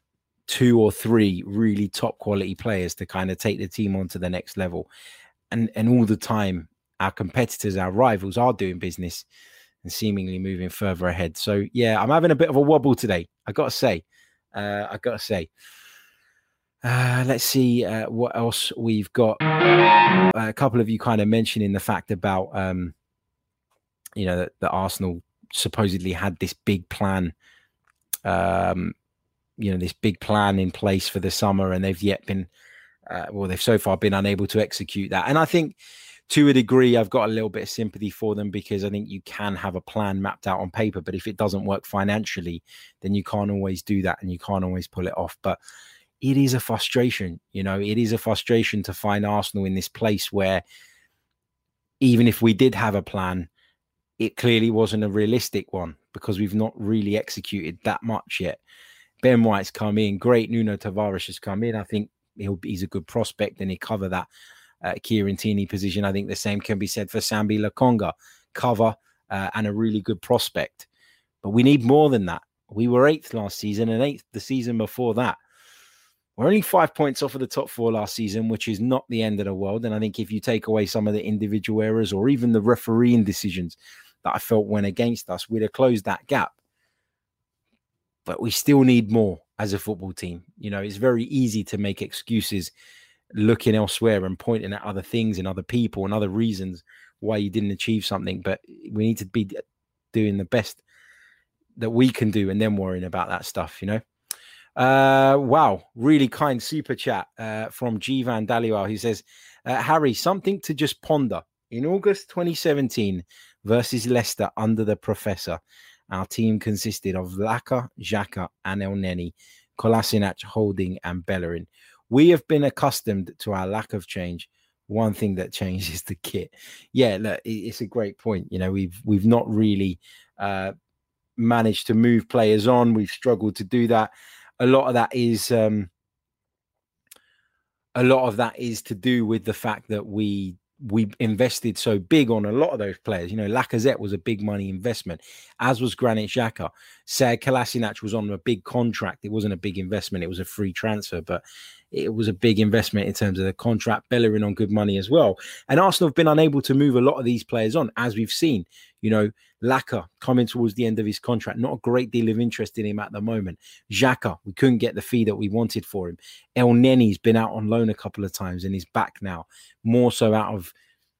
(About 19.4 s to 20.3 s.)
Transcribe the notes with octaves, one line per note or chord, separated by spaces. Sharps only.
D#3
F4 C#5
G#5 A#5
C2 F#2